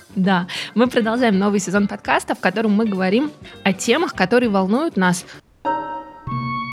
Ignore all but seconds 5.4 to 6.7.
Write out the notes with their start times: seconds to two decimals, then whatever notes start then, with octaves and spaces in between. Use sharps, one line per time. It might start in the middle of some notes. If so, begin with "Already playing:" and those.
5.65 D#4 C#5 A#5 E6
6.27 C3 A#3 C#6